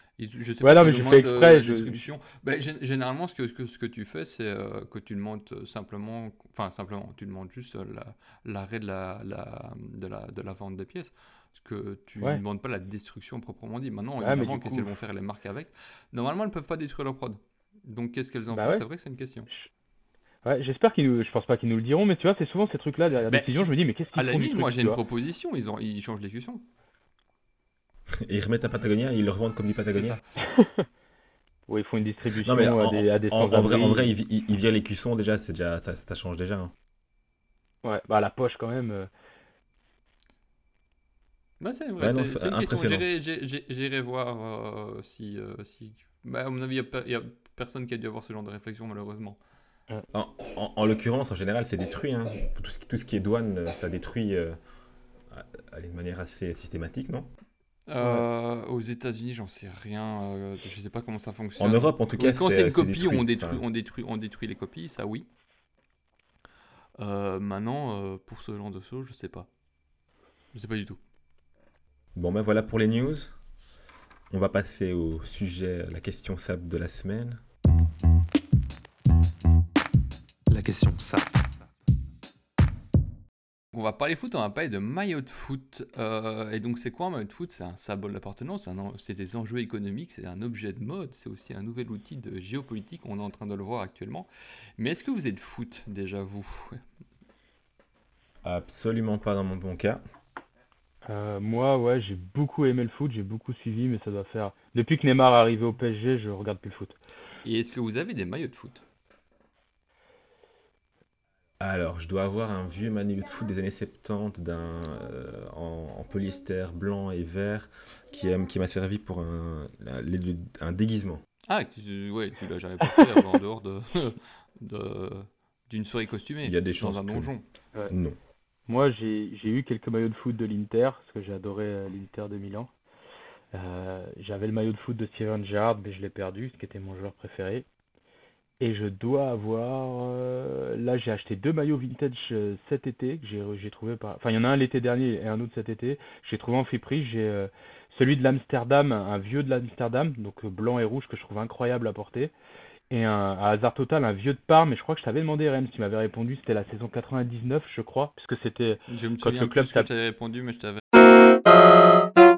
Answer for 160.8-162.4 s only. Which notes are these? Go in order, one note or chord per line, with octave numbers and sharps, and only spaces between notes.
A#3 C4 E4 F#4
F3 F#3 G#4 D#5 E5
F#3 F4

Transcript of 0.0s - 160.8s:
Je sais Ouais, pas non, si mais je fais exprès, de je- distribution. Ben, gé- généralement, ce que, ce tu fais, c'est euh, que tu demandes simplement, enfin simplement, tu demandes juste euh, la- l'arrêt de la, la, de, la, de la vente des pièces. Que tu Ouais. ne demandes pas la destruction proprement dit. Maintenant, évidemment, qu'est-ce qu'elles vont faire les marques avec? Normalement, elles ne peuvent pas détruire leur prod. Donc, qu'est-ce qu'elles en Bah font? ouais. C'est vrai que c'est une question. Ouais, j'espère qu'ils nous, je pense pas qu'ils nous le diront, mais tu vois, c'est souvent ces trucs-là derrière Ben, des décisions, si- je me dis, mais qu'est-ce qu'ils À la limite, moi, j'ai une proposition. Ils, ont, ils changent l'écution. Et ils remettent à Patagonia et ils le revendent comme du C'est Patagonia. ça. Ou ils font une distribution Non mais à en, des, à des en- en vrai, en vrai, ils, ils, ils virent les cuissons déjà, c'est déjà, ça, ça change déjà. hein. Ouais, bah la poche quand même. Bah, c'est vrai, Ouais, c'est une question. J'irai- voir euh, si. euh, si... Bah, à mon avis, il n'y a, personne qui a dû avoir ce genre de réflexion, malheureusement. En, en- en l'occurrence, en général, c'est détruit. hein. Tout, ce, qui- tout ce qui est douane, ça détruit euh, de manière assez systématique, non? Euh, Aux États-Unis, j'en sais rien. euh, je sais pas comment ça fonctionne. En Europe, en tout cas, quand c'est une copie, détruit. on détruit, Enfin, on, détruit, on détruit les copies, ça oui. Euh, maintenant, pour ce genre de choses, je sais pas. Je sais pas du tout. Bon, ben voilà pour les news. On va passer au sujet, la question sable de la semaine. La question ça. On va parler foot, on va parler de maillot de foot. Euh, et donc, c'est quoi un maillot de foot? C'est un symbole d'appartenance, c'est des enjeux économiques, c'est un objet de mode, c'est aussi un nouvel outil de géopolitique. On est en train de le voir actuellement. Mais est-ce que vous êtes foot déjà, vous? Absolument pas dans mon bon cas. Euh, moi, ouais, j'ai beaucoup aimé le foot, j'ai beaucoup suivi, mais ça doit faire. Depuis que Neymar est arrivé au PSG, je regarde plus le foot. Et est-ce que vous avez des maillots de foot? Alors, je dois avoir un vieux maillot de foot des années 70 d'un, euh, en, en polyester blanc et vert qui, aime- qui m'a servi pour un, déguisement. Ah, tu, ouais, tu l'as jamais porté euh, en dehors de, de- d'une soirée costumée Il y a des chances dans un que- donjon. Non. Moi, j'ai eu quelques maillots de foot de l'Inter, parce que j'ai adoré euh, l'Inter de Milan. Euh, J'avais le maillot de foot de Steven Gerrard, mais je l'ai perdu, ce qui était mon joueur préféré. Et je dois avoir... euh, là, j'ai acheté deux maillots vintage euh, cet été, que j'ai trouvé. Enfin, il y en a un l'été dernier et un autre cet été. J'ai trouvé en friperie. J'ai euh, celui de l'Amsterdam, un vieux de l'Amsterdam, donc euh, blanc et rouge, que je trouve incroyable à porter. Et un, à hasard total, un vieux de Parme, mais je crois que je t'avais demandé, Rennes, tu m'avais répondu, c'était la saison 99, je crois, puisque c'était... Je me Quand souviens le plus club ce que je t'avais répondu, mais je t'avais